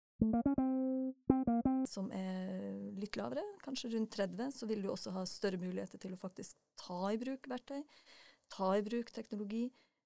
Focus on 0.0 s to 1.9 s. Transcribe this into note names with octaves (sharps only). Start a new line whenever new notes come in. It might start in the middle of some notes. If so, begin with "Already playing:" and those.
A3
A#3
C#4
C4
C4
A#3
C4